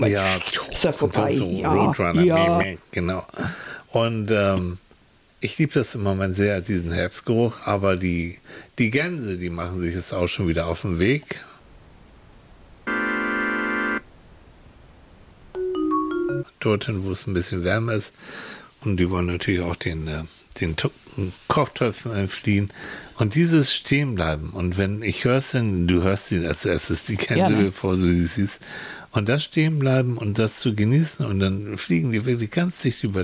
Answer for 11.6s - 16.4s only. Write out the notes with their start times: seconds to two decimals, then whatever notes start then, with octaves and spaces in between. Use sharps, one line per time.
12.87 A3 B3 D4 F4 G4 C5
15.55 F#4
15.75 D#4
15.91 C#6
16.11 F4
16.29 C#3